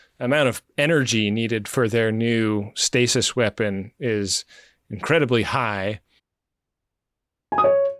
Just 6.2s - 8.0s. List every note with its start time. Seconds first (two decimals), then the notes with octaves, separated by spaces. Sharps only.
7.52 G#5
7.58 D#6
7.64 C#5